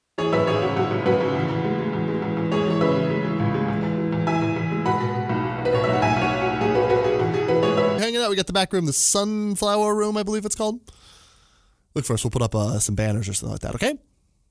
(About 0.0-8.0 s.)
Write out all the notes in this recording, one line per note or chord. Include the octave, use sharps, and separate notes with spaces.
E3 G#4 C#5
F#2 B4 E5
G#1 G#4 C#5
C#3 F#4
F#2 F#4
F#2
F#2 F#4 B4
C#3
E2
E2
G#3
G#3
E2
G#3
E2
E2
G#3 G#4 C#5
E3 C#5
C#3 B4 E5
E3
G#3
E3
C#2
G#3
E2
E2
E3
E2
E3 E5 G#5
E2
E2
G#3
B2 F#5 B5
B2
B2
B1
F#3
B1
B4
B2 C#5
B1 E5
F#5
B1 E5 G#5
B1 C#5 F#5
F#3
B1 F#4
B1 G#4
B2 F#4 B4
B2 F#4 B4
B2 G#4
E2 F#4
E3 G#4
E3 F#4 B4
G#3 G#4 C#5
B4 E5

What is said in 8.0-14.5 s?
hanging out. We got the back room, the Sunflower Room, I believe it's called. Look for us. We'll put up uh, some banners or something like that. Okay.